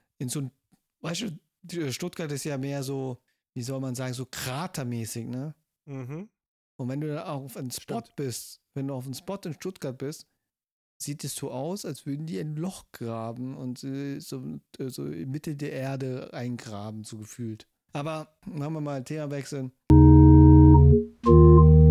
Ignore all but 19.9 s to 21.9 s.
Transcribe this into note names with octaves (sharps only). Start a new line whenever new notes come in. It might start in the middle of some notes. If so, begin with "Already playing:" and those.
Already playing: D#2 C#3 D#4
D#2 D#3 F4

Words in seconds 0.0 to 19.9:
in so ein, weißt du, Stuttgart ist ja mehr so, wie soll man sagen, so kratermäßig, ne? Mhm. Und wenn du dann auf einem Spot Stimmt. bist, wenn du auf einem Spot in Stuttgart bist, sieht es so aus, als würden die ein Loch graben und äh, so, äh, so in Mitte der Erde eingraben, so gefühlt. Aber machen wir mal Thema wechseln.